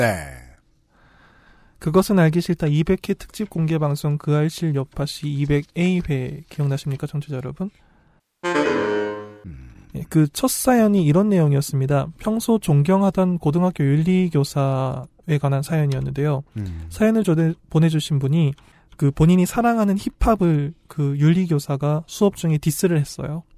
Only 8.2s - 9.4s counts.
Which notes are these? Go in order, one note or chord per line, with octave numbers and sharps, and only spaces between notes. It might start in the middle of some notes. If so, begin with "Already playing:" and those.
F3
D3
E2
G#2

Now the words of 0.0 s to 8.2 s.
네. 그것은 알기 싫다 200회 특집 공개 방송 그 알실 여파시 200A회 기억나십니까, 청취자 여러분?